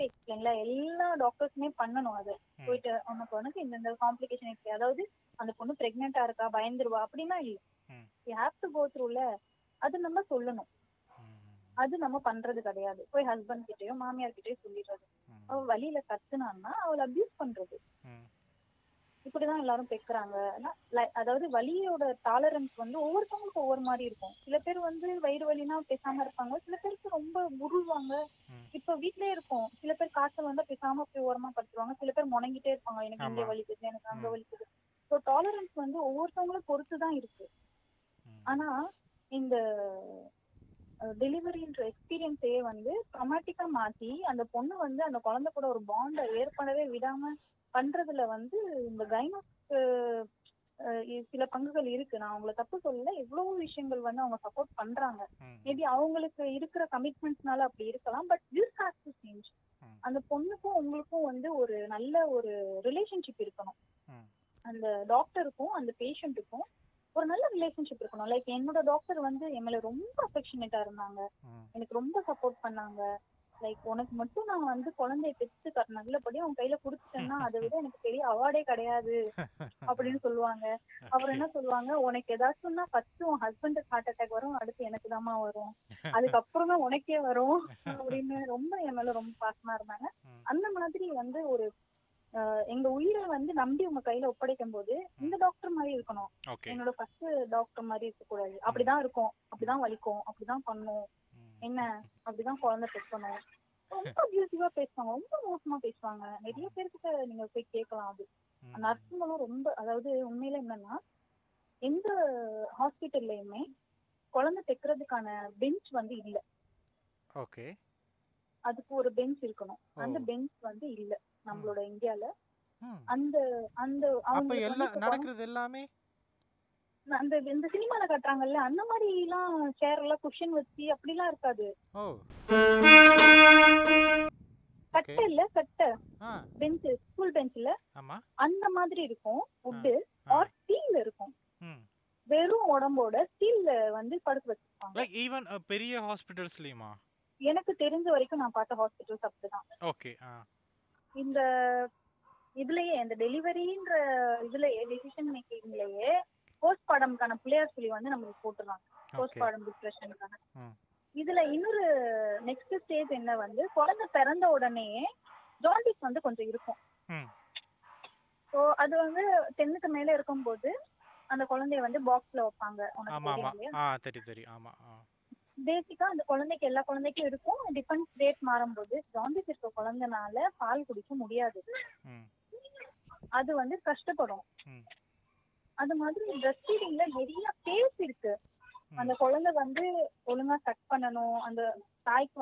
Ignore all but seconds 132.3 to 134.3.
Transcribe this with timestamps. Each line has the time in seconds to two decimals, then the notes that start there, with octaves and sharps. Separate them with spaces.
132.49 A3
132.83 D#4
133.18 D#4
133.86 D#4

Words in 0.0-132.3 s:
டு எக்ஸ்பிளைன்ல எல்லா டாக்டர்ஸுமே பண்ணணும் அது. போயிட்டு உனக்கு உனக்கு இந்த காம்ப்ளிகேஷன் இருக்கு. அதாவது அந்த பொண்ணு பிரெக்னெண்டா இருக்கா? பயந்துருவா? அப்படின்னா இல்ல. யூ ஹேவ் டு கோ த்ரூல அது நம்ம சொல்லணும். அது நம்ம பண்றது கிடையாது. போய் ஹஸ்பண்ட் கிட்டயோ மாமியார் கிட்டயோ சொல்லிடுறது. அவ வழியில கத்துனான்னா அவளை அபியூஸ் பண்றது. இப்படிதான் எல்லாரும் பெக்குறாங்க. அதாவது வலியோட டாலரன்ஸ் வந்து ஒவ்வொருத்தவங்களுக்கும் ஒவ்வொரு மாதிரி இருக்கும். சில பேர் வந்து வயிறு வலினா பேசாம இருப்பாங்க. சில பேருக்கு ரொம்ப உருவாங்க. ம். இப்ப வீட்லயே இருக்கும். சில பேர் காய்ச்சல் வந்தா பேசாம போய் ஓரமா படுத்துருவாங்க. சில பேர் முணங்கிட்டே இருப்பாங்க. எனக்கு இங்க. வலிக்குது எனக்கு அங்க. வலிக்குது ஸோ டாலரன்ஸ் வந்து ஒவ்வொருத்தவங்களும் பொறுத்து தான் இருக்கு. ஆனா இந்த டெலிவரின்ற எக்ஸ்பீரியன்ஸையே வந்து ட்ரமாட்டிக்கா மாத்தி அந்த பொண்ணு வந்து அந்த குழந்தை கூட ஒரு பாண்டை ஏற்படவே விடாம பண்றதுல வந்து இந்த கைனோக்கு சில பங்குகள் இருக்கு. நான் அவங்கள தப்பு சொல்லல. எவ்வளவோ விஷயங்கள் வந்து அவங்க சப்போர்ட் பண்றாங்க. மேபி அவங்களுக்கு இருக்கிற கமிட்மெண்ட்ஸ்னால அப்படி இருக்கலாம். But this has to change. அந்த பொண்ணுக்கும் உங்களுக்கும் வந்து ஒரு நல்ல ஒரு ரிலேஷன்ஷிப் இருக்கணும். அந்த டாக்டருக்கும் அந்த பேஷண்ட்டுக்கும் ஒரு நல்ல ரிலேஷன்ஷிப் இருக்கணும். லைக் என்னோட டாக்டர் வந்து மேல ரொம்ப அஃபெக்ஷனேட்டா இருந்தாங்க. எனக்கு ரொம்ப சப்போர்ட் பண்ணாங்க. லைக் உனக்கு மட்டும் நான் வந்து குழந்தைய பெற்று கட்ட நல்லபடி உன் கையில கொடுத்துட்டேன்னா அதை விட எனக்கு பெரிய அவார்டே கிடையாது அப்படின்னு சொல்லுவாங்க. அப்புறம் என்ன சொல்லுவாங்க? உனக்கு ஏதாச்சும்னா ஃபர்ஸ்ட் உன் ஹஸ்பண்டுக்கு ஹார்ட் அட்டாக் வரும் அடுத்து எனக்கு தாமா வரும். அதுக்கப்புறம் தான் உனக்கே வரும் அப்படின்னு ரொம்ப என் மேல ரொம்ப பாசமா இருந்தாங்க. அந்த மாதிரி வந்து ஒரு எங்க உயிரை வந்து நம்பி உங்க கையில ஒப்படைக்கும் போது இந்த டாக்டர் மாதிரி இருக்கணும். என்னோட ஃபர்ஸ்ட் டாக்டர் மாதிரி இருக்கக்கூடாது. அப்படிதான் இருக்கும். அப்படிதான் வலிக்கும். அப்படிதான் பண்ணும். என்ன? அப்படிதான் குழந்தை பெக்கணும் ரொம்ப அபியூசிவா பேசுவாங்க. ரொம்ப மோசமா பேசுவாங்க. நிறைய பேர்கிட்ட நீங்க போய் கேட்கலாம் அது. நர்ஸுங்களும் ரொம்ப அதாவது உண்மையில என்னன்னா எந்த ஹாஸ்பிட்டல்லையுமே குழந்தை தைக்கிறதுக்கான பெஞ்ச் வந்து இல்ல. ஓகே. அதுக்கு ஒரு பெஞ்ச் இருக்கணும். அந்த. பெஞ்ச் வந்து இல்ல. நம்மளோட இந்தியால. அந்த அந்த வந்து நடக்கிறது எல்லாமே அந்த இந்த சினிமால காட்டுறாங்கல்ல அந்த மாதிரி எல்லாம் சேர் எல்லாம் குஷன் வச்சு அப்படிலாம் இருக்காது.